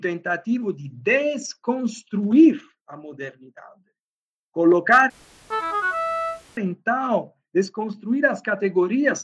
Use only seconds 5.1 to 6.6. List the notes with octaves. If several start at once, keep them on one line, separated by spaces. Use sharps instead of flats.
A4
E4
G#4
F#4
E5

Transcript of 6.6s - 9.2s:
então, desconstruir as categorias